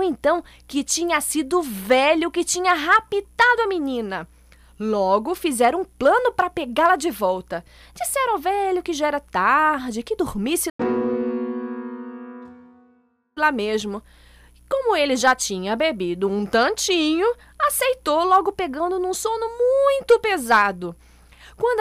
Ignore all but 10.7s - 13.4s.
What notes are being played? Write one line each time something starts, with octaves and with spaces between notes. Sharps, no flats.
A#3 B3 F#4